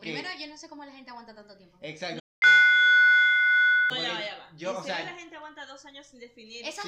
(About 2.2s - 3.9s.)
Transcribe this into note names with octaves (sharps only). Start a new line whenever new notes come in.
F#6 C7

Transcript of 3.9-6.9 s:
No, ya va, ya va. Yo, ¿En o sea, la gente aguanta dos años sin definir? Esa sí.